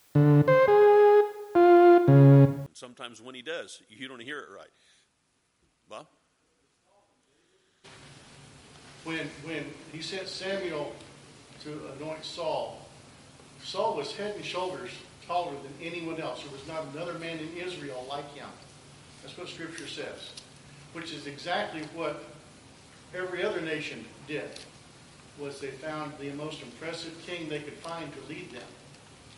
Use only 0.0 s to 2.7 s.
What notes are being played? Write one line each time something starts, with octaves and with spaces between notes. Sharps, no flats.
D3
C5
G#4
F4
C#3